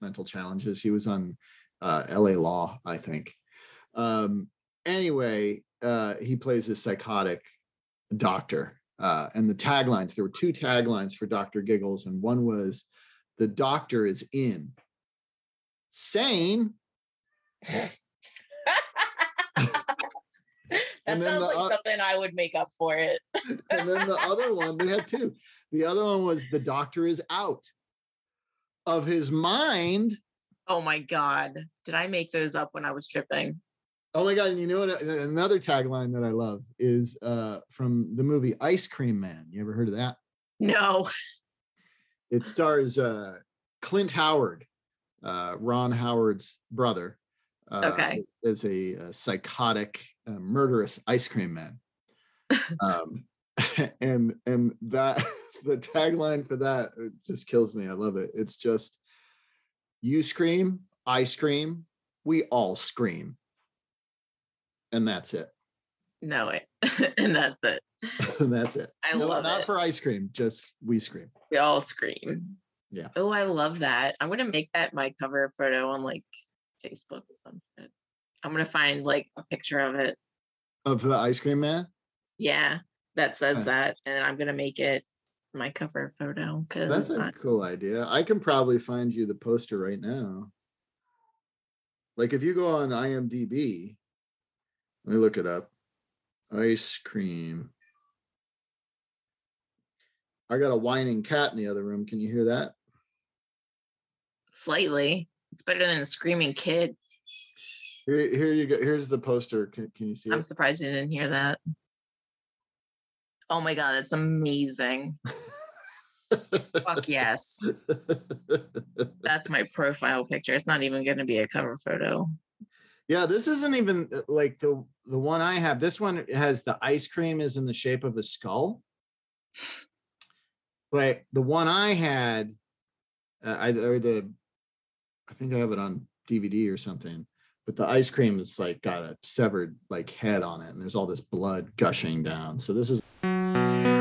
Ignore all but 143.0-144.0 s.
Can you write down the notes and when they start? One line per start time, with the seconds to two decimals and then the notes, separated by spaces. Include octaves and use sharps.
143.23 F#3
143.55 B2
143.85 B3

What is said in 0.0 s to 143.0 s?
mental challenges he was on uh la law i think. Um anyway uh he plays a psychotic doctor uh and the taglines there were two taglines for dr giggles and one was the doctor is in. Sane That And then sounds the like something I would make up for it. and then the other one they had two. The other one was the doctor is out of his mind. Oh my god, did I make those up when I was tripping? oh my god. And you know what? Another tagline that i love is uh from the movie ice cream man. You ever heard of that? No. it stars uh clint howard uh ron howard's brother uh, Okay. as a, a psychotic uh, murderous ice cream man um and and that the tagline for that just kills me i love it it's just you scream i scream we all scream and that's it No it. and that's it. and that's it I no, love not it. for ice cream just we scream We all scream. Yeah. Oh, I love that. I'm gonna make that my cover photo on like Facebook or some shit. I'm gonna find like a picture of it. of the ice cream man Yeah, that says that, and I'm gonna make it my cover photo because That's a cool idea. I can probably find you the poster right now. Like if you go on IMDb, let me look it up. Ice cream. I got a whining cat in the other room. Can you hear that? slightly. It's better than a screaming kid. Here, here you go. Here's the poster. Can, can you see I'm it? surprised you didn't hear that. Oh my god, that's amazing. Fuck yes. That's my profile picture. It's not even going to be a cover photo. yeah, this isn't even uh, like the the one I have. This one has the ice cream is in the shape of a skull. But the one I had, uh, I or the, I think I have it on DVD or something. But the ice cream is like got a severed like head on it, and there's all this blood gushing down. So this is